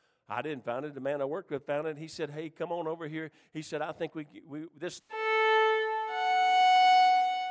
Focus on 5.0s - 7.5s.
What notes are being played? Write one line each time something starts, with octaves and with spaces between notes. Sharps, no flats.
A4
F#5